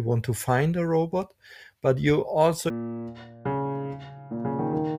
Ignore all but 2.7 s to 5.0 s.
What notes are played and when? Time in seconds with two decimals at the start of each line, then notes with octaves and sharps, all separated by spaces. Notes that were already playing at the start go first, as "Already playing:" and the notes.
Already playing: A#2
3.45 C#3
4.31 A#2
4.45 C#3
4.59 D#3
4.73 D#3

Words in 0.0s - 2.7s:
want to find a robot but you also,